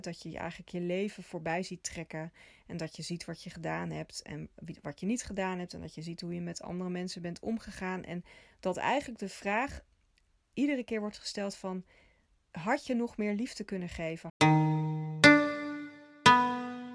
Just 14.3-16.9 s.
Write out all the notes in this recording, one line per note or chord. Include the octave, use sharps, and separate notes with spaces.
D#3
D4
B3